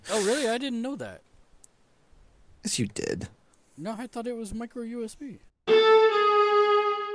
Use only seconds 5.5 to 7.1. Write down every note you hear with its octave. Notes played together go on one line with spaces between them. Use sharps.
A4
G#4